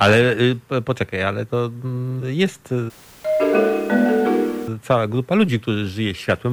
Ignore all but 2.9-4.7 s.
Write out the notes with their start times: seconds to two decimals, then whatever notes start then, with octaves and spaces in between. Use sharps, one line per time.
3.24 D#5
3.40 D4 F#4 G4 A4 A#4 E5
3.53 G#3 A#3 E4 F#4 A4 C#5
3.89 G#3 A3 B3 B4 D5
4.06 A4 F#5
4.25 D#4 F4 G4 A#4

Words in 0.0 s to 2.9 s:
Ale y, po- poczekaj, ale to mm, jest y,